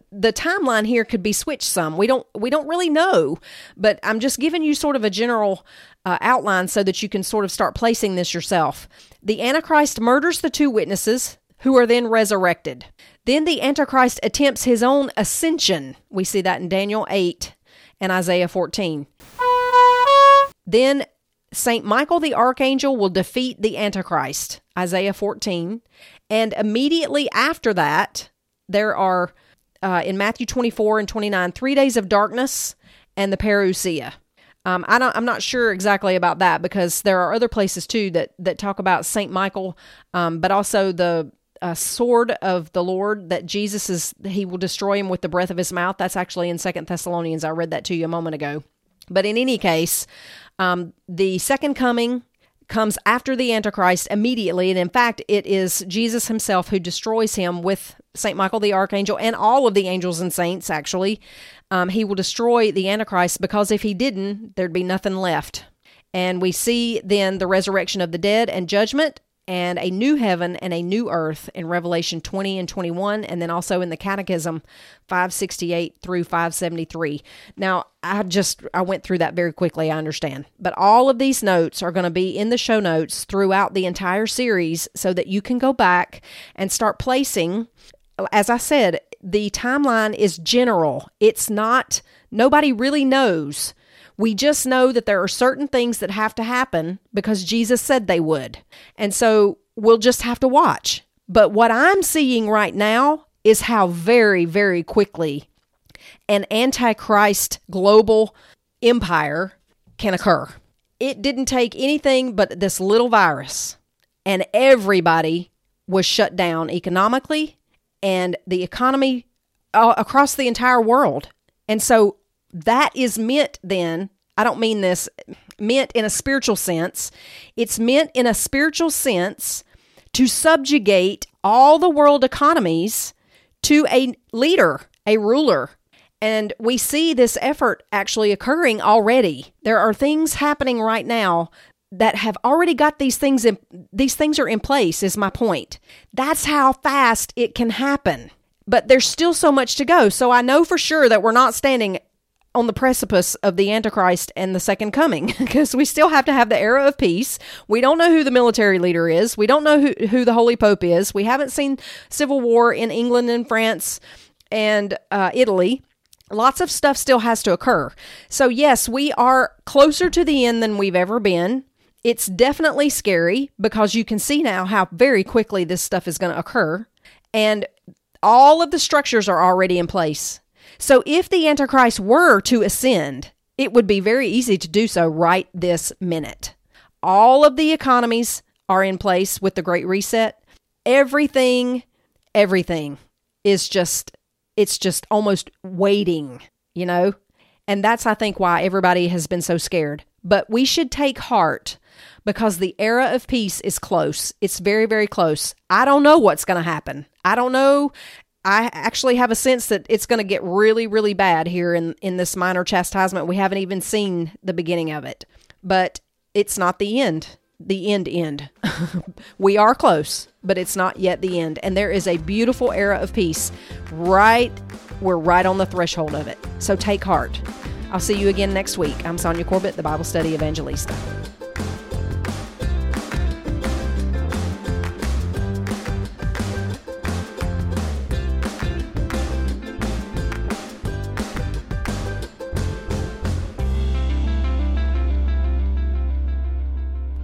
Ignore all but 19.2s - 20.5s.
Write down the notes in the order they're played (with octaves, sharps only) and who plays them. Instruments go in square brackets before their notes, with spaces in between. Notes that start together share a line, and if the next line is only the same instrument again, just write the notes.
[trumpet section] B4
B4
C#5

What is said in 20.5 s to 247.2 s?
Then St. Michael the Archangel will defeat the Antichrist, Isaiah 14. And immediately after that, there are, uh, in Matthew 24 and 29, three days of darkness and the parousia. Um, I don't, I'm not sure exactly about that because there are other places too that, that talk about St. Michael, um, but also the uh, sword of the Lord that Jesus is, he will destroy him with the breath of his mouth. That's actually in Second Thessalonians. I read that to you a moment ago. But in any case, um, the second coming comes after the Antichrist immediately. And in fact, it is Jesus himself who destroys him with St. Michael the Archangel and all of the angels and saints, actually. Um, he will destroy the Antichrist because if he didn't, there'd be nothing left. And we see then the resurrection of the dead and judgment and a new heaven and a new earth in Revelation 20 and 21, and then also in the Catechism 568 through 573. Now, I just I went through that very quickly, I understand. But all of these notes are going to be in the show notes throughout the entire series so that you can go back and start placing as I said, the timeline is general. It's not nobody really knows we just know that there are certain things that have to happen because Jesus said they would. And so we'll just have to watch. But what I'm seeing right now is how very, very quickly an antichrist global empire can occur. It didn't take anything but this little virus, and everybody was shut down economically and the economy uh, across the entire world. And so that is meant then, I don't mean this meant in a spiritual sense, it's meant in a spiritual sense to subjugate all the world economies to a leader, a ruler. And we see this effort actually occurring already. There are things happening right now that have already got these things in these things are in place is my point. That's how fast it can happen. But there's still so much to go. So I know for sure that we're not standing on the precipice of the Antichrist and the second coming because we still have to have the era of peace. We don't know who the military leader is. We don't know who, who the Holy Pope is. We haven't seen civil war in England and France and uh, Italy. Lots of stuff still has to occur. So, yes, we are closer to the end than we've ever been. It's definitely scary because you can see now how very quickly this stuff is going to occur. And all of the structures are already in place so if the Antichrist were to ascend, it would be very easy to do so right this minute. All of the economies are in place with the Great Reset. Everything, everything is just, it's just almost waiting, you know? And that's, I think, why everybody has been so scared. But we should take heart because the era of peace is close. It's very, very close. I don't know what's going to happen. I don't know I actually have a sense that it's going to get really, really bad here in, in this minor chastisement. We haven't even seen the beginning of it, but it's not the end. The end, end. we are close, but it's not yet the end. And there is a beautiful era of peace right, we're right on the threshold of it. So take heart. I'll see you again next week. I'm Sonja Corbitt, the Bible Study Evangelista.